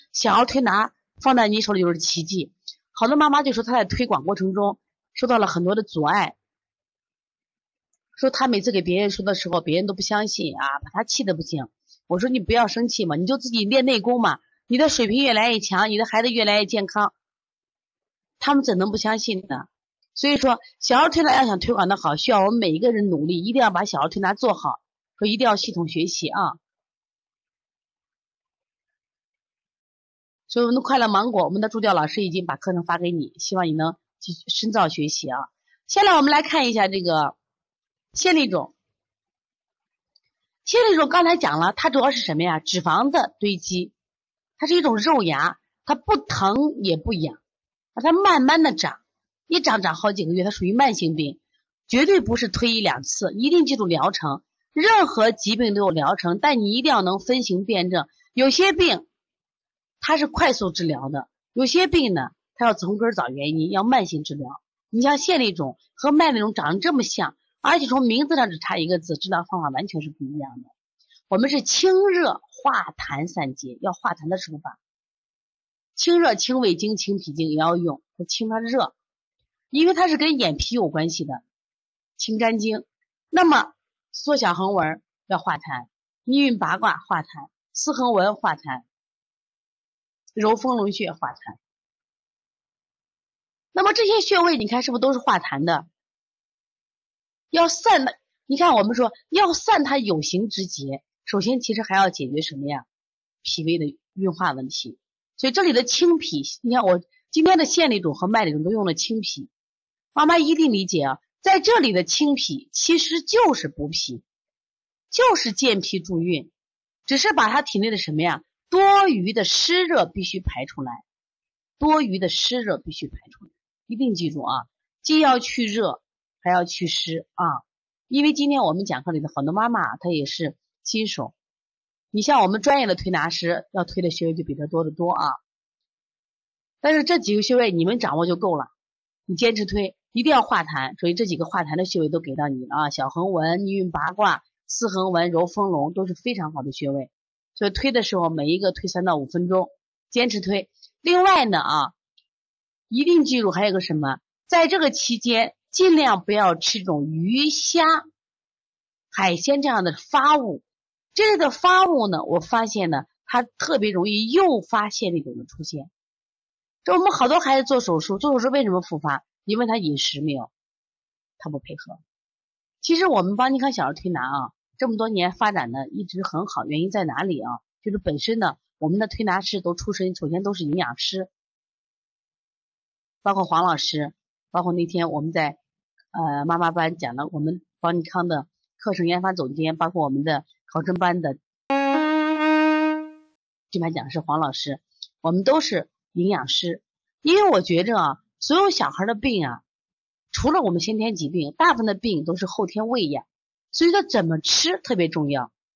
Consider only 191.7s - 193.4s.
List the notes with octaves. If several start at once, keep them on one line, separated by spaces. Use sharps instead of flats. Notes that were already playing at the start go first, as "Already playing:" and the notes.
Already playing: C#4
D#4
D#4